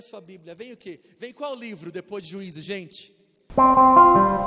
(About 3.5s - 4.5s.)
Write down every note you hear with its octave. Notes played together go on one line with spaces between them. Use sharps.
C4
C4
F4
G3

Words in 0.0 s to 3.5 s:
a sua Bíblia. Vem o quê? Vem qual livro depois de Juízes, gente?